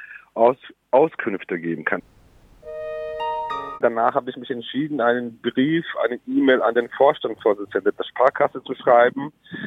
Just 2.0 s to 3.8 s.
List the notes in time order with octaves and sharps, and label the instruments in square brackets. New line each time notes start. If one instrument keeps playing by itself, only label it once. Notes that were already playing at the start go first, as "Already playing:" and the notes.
[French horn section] A#4 D#5
[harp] A#5
[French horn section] F#2 C#3 A4 [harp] D6 D#6 A#6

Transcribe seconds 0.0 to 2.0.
Aus Auskünfte geben kann.